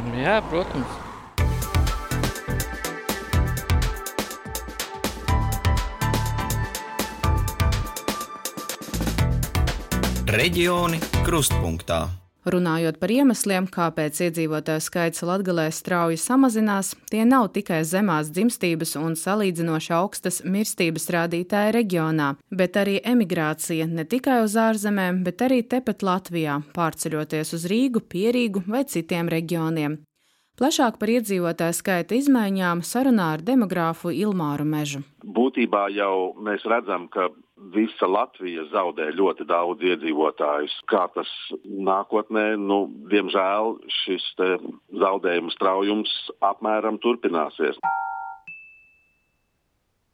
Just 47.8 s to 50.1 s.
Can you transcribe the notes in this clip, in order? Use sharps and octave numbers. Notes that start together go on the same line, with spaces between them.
G5 A5 A#5 F6
E7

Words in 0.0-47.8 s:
Jā, protams. Reģioni krustpunktā. Runājot par iemesliem, kāpēc iedzīvotāju skaits Latvijā strauji samazinās, tie nav tikai zemās dzimstības un salīdzinoši augstas mirstības rādītāji reģionā, bet arī emigrācija ne tikai uz ārzemēm, bet arī tepat Latvijā, pārceļoties uz Rīgu, Pierīgu vai citiem reģioniem. Plašāk par iedzīvotāju skaita izmaiņām sarunā ar demogrāfu Ilmāru Mežu. Būtībā jau mēs redzam, ka visa Latvija zaudē ļoti daudz iedzīvotājus. Kā tas nākotnē, nu, diemžēl šis zaudējumu straujums apmēram turpināsies.